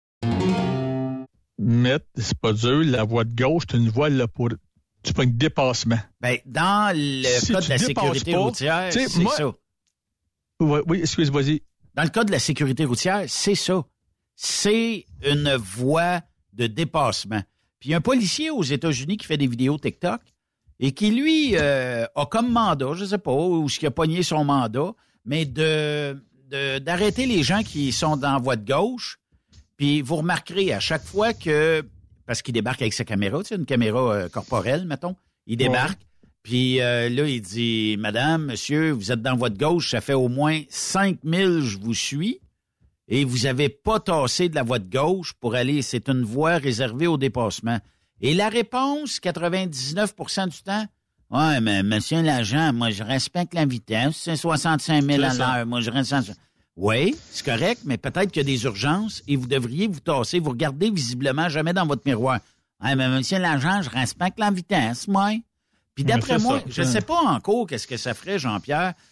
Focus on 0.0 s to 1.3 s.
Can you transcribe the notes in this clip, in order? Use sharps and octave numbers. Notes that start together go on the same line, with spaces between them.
A#2
F#2
F#3
A#3
C3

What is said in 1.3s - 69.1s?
mettre, c'est pas dur, la voie de gauche, c'est une voie là pour tu prends un dépassement. Ben, dans le Si code tu de la sécurité pas, routière, tu c'est moi- ça. Oui, oui excuse, vas-y. Dans le cas de la sécurité routière, c'est ça. C'est une voie de dépassement. Puis il y a un policier aux États-Unis qui fait des vidéos TikTok et qui, lui, euh, a comme mandat, je sais pas, où ce qui a pogné son mandat, mais de de- d'arrêter les gens qui sont dans la voie de gauche. Puis vous remarquerez à chaque fois que, parce qu'il débarque avec sa caméra, tu sais, une caméra euh, corporelle, mettons, il débarque, puis euh, là, il dit, Madame, Monsieur, vous êtes dans votre gauche, ça fait au moins 5000, je vous suis, et vous avez pas tassé de la voie de gauche pour aller, c'est une voie réservée au dépassement. Et la réponse, 99% du temps, Ouais, mais monsieur l'agent, moi, je respecte la vitesse, c'est 65 000 à l'heure, moi, je reste... Oui, c'est correct, mais peut-être qu'il y a des urgences et vous devriez vous tasser, vous regardez visiblement jamais dans votre miroir. Ouais, mais monsieur l'agent, je respecte la vitesse, moi. Puis d'après moi, ça. je sais pas encore qu'est-ce que ça ferait, Jean-Pierre.